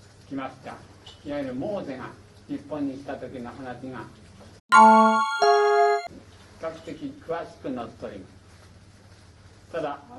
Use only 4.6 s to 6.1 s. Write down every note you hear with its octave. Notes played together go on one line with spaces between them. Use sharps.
A3 A5 C6 C#6 F6
G#4 F5